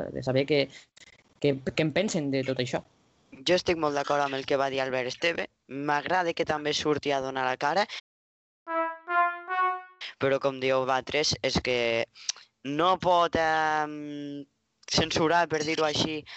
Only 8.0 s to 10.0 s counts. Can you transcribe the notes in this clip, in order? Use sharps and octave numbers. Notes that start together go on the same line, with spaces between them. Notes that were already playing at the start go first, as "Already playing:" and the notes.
E4
F4
F#4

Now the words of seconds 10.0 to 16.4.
però com diu Batres, és que no pot eh, censurar, per dir-ho així,